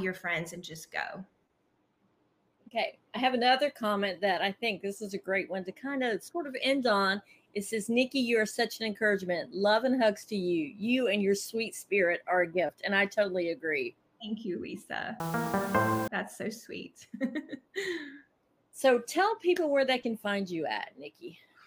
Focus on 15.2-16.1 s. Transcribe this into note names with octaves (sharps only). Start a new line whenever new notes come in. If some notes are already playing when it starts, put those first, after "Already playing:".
Already playing: E3
A#3
G3
A2 C5